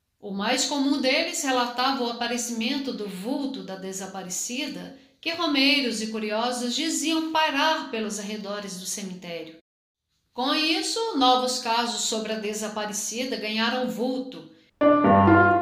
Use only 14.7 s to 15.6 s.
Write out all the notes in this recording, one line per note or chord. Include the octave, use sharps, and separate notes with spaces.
D4
G2
F4